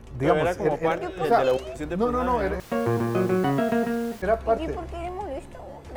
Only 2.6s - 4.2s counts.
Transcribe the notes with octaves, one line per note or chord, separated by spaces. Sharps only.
A#3 C#5
A#2
A#2
F#3 D#5
F#3
C#3 F#5
A#3 E5
A#3
A#3